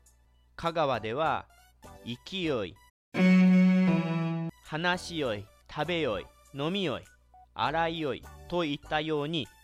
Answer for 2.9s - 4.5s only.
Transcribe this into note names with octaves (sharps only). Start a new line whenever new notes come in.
F#3
F#3
E3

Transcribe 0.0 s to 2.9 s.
香川では勢い